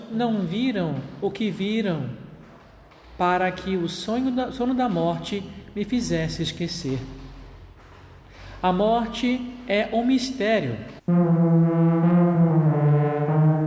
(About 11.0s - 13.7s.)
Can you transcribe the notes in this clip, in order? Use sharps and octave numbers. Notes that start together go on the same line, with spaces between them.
F3
E3
F3
E3
D#3
D3
D#3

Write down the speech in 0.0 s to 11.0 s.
não viram o que viram, para que o sonho da, sono da morte me fizesse esquecer. A morte é um mistério,